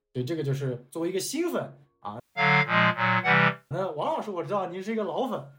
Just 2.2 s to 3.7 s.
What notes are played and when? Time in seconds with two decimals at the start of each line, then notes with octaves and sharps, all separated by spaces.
2.37 D3 F#3 F5
2.66 A#2 F3 G#3
2.95 A#2 F#3
3.23 C3 E3 G3 F#5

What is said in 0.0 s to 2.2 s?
所以这个就是作为一个新粉啊。